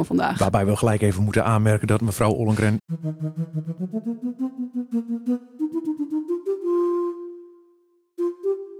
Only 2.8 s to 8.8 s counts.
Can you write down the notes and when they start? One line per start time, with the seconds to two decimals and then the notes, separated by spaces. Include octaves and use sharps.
2.89 E3
3.02 D#3
3.20 D#3
3.36 E3
3.53 D#3
3.66 E3
3.79 F#3
3.92 A3
4.05 A#3
4.22 B3
4.39 C4
4.57 B3
4.74 B3
4.92 A#3
5.08 A#3
5.26 B3
5.59 D#4
5.73 E4
5.86 D#4
5.98 D4
6.11 D#4
6.28 F4
6.46 G4
6.63 F4
8.18 F4
8.44 G4